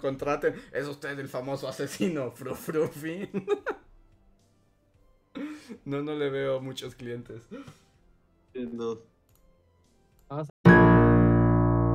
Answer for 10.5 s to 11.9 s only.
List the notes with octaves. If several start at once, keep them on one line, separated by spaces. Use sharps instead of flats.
A#1 G#6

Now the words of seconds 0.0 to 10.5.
contraten. Es usted el famoso asesino Frufrufi. no, no le veo muchos clientes. No. Vamos